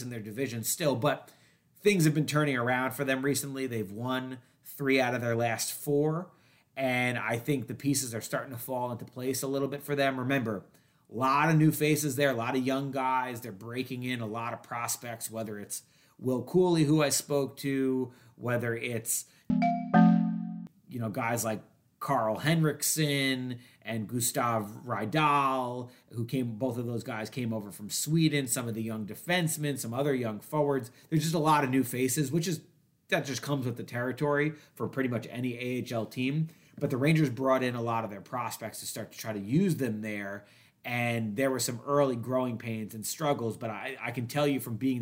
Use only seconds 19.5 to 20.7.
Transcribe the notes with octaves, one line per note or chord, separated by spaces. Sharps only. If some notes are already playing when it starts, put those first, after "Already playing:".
Already playing: F3 G#3 B3
F5
F3 A3 C4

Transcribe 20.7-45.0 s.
you know, guys like Karl Henriksson and Gustav Rydahl, who came, both of those guys came over from Sweden, some of the young defensemen, some other young forwards. There's just a lot of new faces, which is, that just comes with the territory for pretty much any AHL team. But the Rangers brought in a lot of their prospects to start to try to use them there. And there were some early growing pains and struggles. But I, I can tell you from being